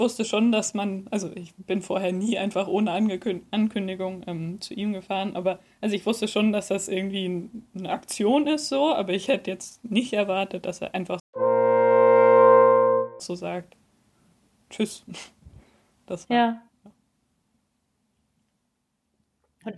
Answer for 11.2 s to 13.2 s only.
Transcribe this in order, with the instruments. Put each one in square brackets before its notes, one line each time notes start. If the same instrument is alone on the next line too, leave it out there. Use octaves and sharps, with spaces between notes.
[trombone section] A#2 A#4 C5